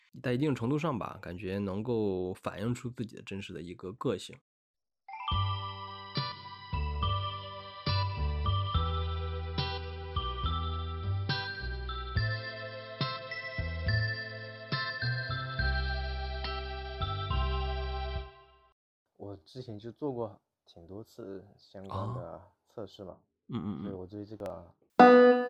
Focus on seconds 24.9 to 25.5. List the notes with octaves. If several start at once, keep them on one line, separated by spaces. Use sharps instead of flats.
B3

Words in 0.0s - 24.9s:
在一定程度上吧，感觉能够反映出自己的真实的一个个性。之前就做过挺多次相关的测试嘛，嗯嗯嗯，所以我对这个